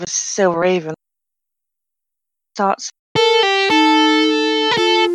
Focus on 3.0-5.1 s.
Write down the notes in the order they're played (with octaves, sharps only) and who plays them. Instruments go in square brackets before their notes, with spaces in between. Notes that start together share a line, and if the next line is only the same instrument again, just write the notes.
[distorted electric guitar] A4 [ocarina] A#4
[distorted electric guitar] G4
[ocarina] D#4 [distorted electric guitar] A4
[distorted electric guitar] A#4
[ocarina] F4 [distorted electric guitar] A4